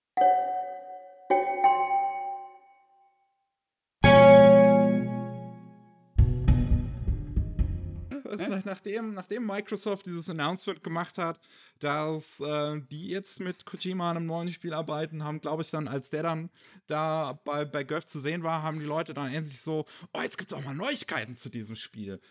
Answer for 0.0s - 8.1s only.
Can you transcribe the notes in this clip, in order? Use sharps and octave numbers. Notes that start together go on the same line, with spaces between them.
C#5 F#5
F#4 C#5 G5
G5 C6
B2 F3 G#3 C#5 G#5
B2
B2
A2
D3
D#3
F2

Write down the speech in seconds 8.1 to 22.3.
Was, nach, nachdem, nachdem Microsoft dieses Announcement gemacht hat, dass äh, die jetzt mit Kojima an einem neuen Spiel arbeiten, haben, glaube ich, dann, als der dann da bei, bei Göff zu sehen war, haben die Leute dann endlich so, oh, jetzt gibt's auch mal Neuigkeiten zu diesem Spiel.